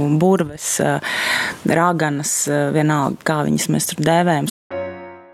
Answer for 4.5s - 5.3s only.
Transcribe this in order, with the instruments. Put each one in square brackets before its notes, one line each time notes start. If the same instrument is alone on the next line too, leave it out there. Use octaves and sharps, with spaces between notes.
[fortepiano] F#2 F4 C#5